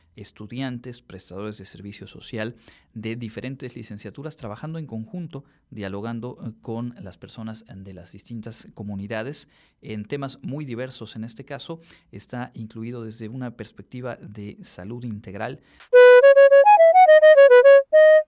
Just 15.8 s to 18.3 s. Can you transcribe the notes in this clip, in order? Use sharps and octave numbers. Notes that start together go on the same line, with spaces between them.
B4
C#5
C#5
C#5
G#5
E5
F#5
D#5
D#5
C#5
B4
C#5
D#5